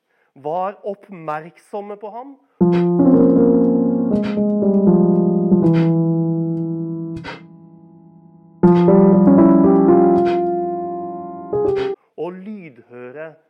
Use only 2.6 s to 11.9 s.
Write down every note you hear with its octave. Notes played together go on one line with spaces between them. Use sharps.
F3
C#4
C4
A#3
C4
A#3
G#3
G#3
G3
F3
F3
E3
F3
G3
G3
C#4
E4
G4
F4
G#4
G4